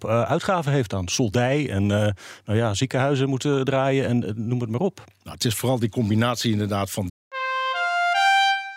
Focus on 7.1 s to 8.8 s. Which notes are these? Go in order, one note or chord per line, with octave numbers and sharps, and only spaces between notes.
C5
F5
G5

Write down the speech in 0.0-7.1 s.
uh, uitgaven heeft aan soldij en uh, nou ja, ziekenhuizen moeten draaien en noem het maar op. Nou, het is vooral die combinatie inderdaad van